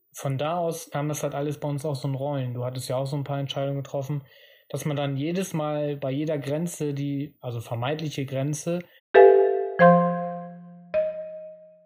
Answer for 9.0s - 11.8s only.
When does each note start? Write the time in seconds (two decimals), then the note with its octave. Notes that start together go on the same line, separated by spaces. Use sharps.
9.14 G4 A4 B4 E5 F5 G#5
9.79 F3 C5 F5 C6 G6
10.94 D#5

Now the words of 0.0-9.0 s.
von da aus kam das halt alles bei uns auch so ein Rollen. Du hattest ja auch so ein paar Entscheidungen getroffen, dass man dann jedes Mal bei jeder Grenze, die, also vermeintliche Grenze,